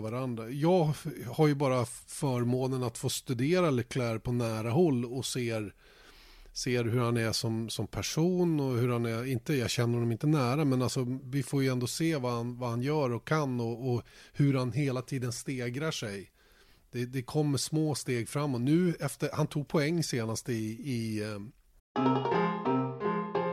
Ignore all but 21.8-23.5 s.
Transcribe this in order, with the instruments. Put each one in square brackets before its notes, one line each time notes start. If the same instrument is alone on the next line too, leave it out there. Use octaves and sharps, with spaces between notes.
[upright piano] C3 [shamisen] G#4
[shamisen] A#4
G#4
A#4
[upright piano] F3 G#3 [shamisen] F4 G#4
[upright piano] C3 [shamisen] G4 A#4
[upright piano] F3 G#3
[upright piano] F3 [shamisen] G#4 C5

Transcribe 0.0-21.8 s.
varandra. Jag har ju bara förmånen att få studera Leclerc på nära håll och ser ser hur han är som, som person och hur han är, inte, jag känner honom inte nära, men alltså, vi får ju ändå se vad han, vad han gör och kan och, och hur han hela tiden stegrar sig. Det, det kommer små steg framåt. Nu efter, han tog poäng senast i, i, eh,